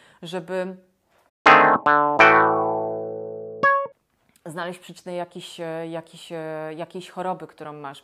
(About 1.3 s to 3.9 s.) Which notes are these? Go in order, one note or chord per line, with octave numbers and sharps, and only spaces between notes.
D3 D#3 A3 C4 G#4
D3
A2 E3 A3 F#4 G5
C#5